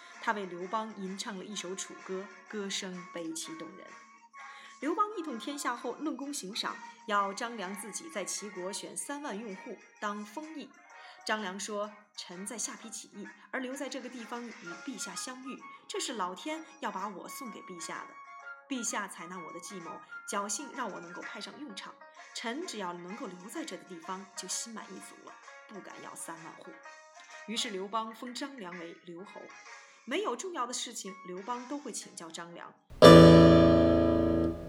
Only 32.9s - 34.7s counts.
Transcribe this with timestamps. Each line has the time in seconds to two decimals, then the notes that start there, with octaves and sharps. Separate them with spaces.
33.02 A1 E2 B4 D5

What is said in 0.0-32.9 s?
他为刘邦吟唱了一首楚歌，歌声悲凄动人。刘邦一统天下后，论功行赏，要张良自己在齐国选三万用户当封邑。张良说：“臣在下邳起义，而留在这个地方与陛下相遇，这是老天要把我送给陛下的。陛下采纳我的计谋，侥幸让我能够派上用场。臣只要能够留在这个地方，就心满意足了，不敢要三万户。”于是刘邦封张良为刘侯。没有重要的事情，刘邦都会请教张良。